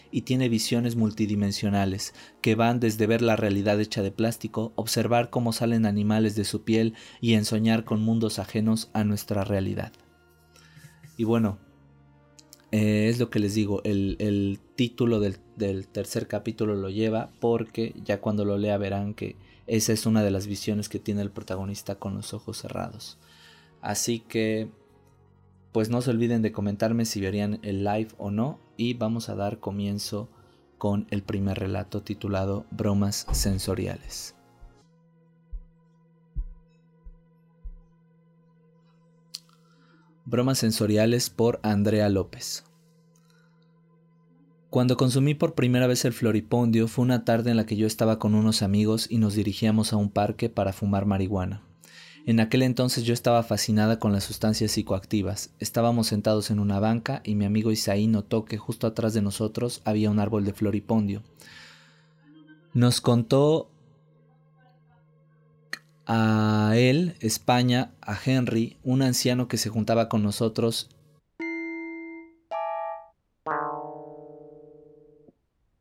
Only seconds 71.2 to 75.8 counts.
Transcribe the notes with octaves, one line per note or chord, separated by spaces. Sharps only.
E4 C7
E5 G#5 A5 D6
D3 D#3